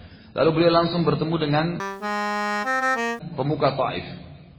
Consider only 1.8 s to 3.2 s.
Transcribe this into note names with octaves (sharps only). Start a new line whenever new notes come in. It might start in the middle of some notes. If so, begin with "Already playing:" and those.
Already playing: G3
G#3
C4
C4
A#3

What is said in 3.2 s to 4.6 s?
pemuka Taif.